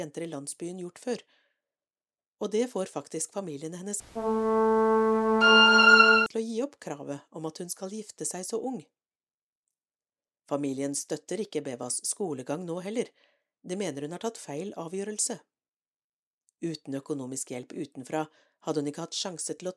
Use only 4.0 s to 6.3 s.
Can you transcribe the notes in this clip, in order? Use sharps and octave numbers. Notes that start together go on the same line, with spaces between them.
A3
F6